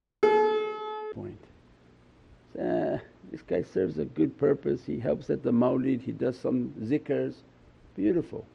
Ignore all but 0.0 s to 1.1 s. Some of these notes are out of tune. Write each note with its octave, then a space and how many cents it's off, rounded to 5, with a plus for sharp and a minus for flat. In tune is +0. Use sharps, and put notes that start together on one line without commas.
A4 -45